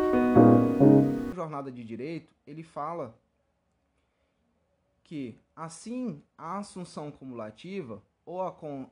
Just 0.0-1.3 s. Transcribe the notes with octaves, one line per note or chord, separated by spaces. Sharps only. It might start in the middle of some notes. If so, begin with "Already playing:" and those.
Already playing: D#4 F#4
B3
A#2 G#3 A#3 B3 C#4 D#4
C#3 G#3 D#4